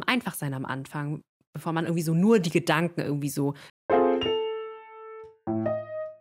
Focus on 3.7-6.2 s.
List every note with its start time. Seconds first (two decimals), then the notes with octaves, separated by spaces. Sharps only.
3.90 C4 F4 G#4 A4 C5
4.21 A4 F7
5.47 A2
5.66 D#5